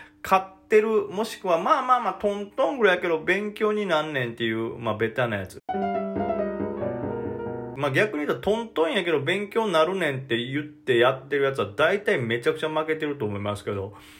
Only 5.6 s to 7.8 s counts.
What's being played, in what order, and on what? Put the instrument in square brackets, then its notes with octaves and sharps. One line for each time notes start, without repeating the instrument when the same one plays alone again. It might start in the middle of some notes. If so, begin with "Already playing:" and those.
[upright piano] G3 F#5
F5
G3 E5
C#2 F5
E5
G3 D#5
C#2
C#5
B2 D5
C#2
A#4
C#2
A#4
B2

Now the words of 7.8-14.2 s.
まあ、逆に言うと、トントンやけど、勉強になるねんって言ってやってるやつは、大体めちゃくちゃ負けてると思いますけど、